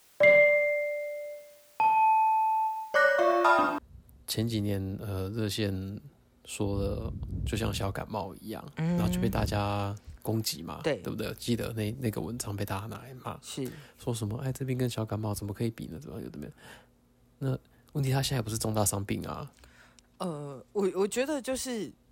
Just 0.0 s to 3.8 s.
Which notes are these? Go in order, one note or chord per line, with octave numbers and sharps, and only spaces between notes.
D5 C7
A5
C#5 D5 D6 F#6 A#6
F4 D5 E5 F5 C#6
E5 G5 A5 B5 D#6 F6
D4